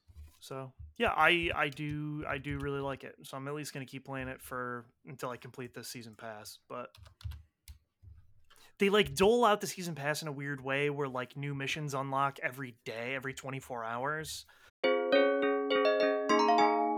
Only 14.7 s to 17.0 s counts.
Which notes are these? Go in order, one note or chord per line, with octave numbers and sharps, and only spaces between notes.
C4 F4 G#4 C5
C#4 G#4 C#5
C#4 G#4
C#4 G#4 C5
D#5
C#4 G#4 D#5
A#3 D#4 G#4 C6
A#5
F5
A#3 D#4 G#4 G#5